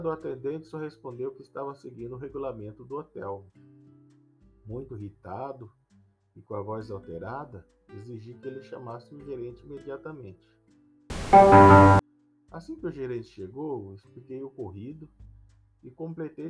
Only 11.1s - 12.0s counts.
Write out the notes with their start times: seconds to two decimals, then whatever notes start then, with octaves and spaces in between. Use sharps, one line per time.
11.33 G3 G5
11.52 G2
11.70 G2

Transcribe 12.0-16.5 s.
Assim que o gerente chegou, expliquei o ocorrido e completei